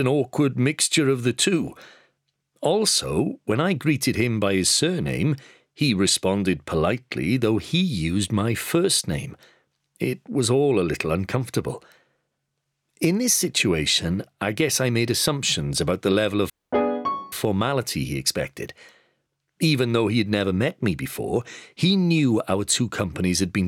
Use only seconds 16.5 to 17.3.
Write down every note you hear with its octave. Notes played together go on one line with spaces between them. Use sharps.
B3 D4 G#4 G#5
C#6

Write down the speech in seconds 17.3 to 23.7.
formality he expected. Even though he had never met me before, he knew our two companies had been